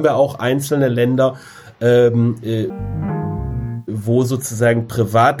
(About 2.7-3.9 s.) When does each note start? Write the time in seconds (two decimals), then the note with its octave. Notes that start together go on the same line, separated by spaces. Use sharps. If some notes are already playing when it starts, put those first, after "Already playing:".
Already playing: G3 A#3
2.79 G1
2.94 D#3
3.02 G3
3.08 D#3 F3 G#3
3.22 G2
3.37 C2
3.52 A#2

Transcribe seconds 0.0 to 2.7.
wir auch einzelne Länder, ähm, äh,